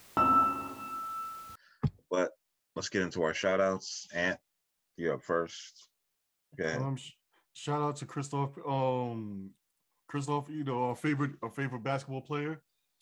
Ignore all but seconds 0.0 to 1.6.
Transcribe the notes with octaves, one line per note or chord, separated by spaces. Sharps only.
E6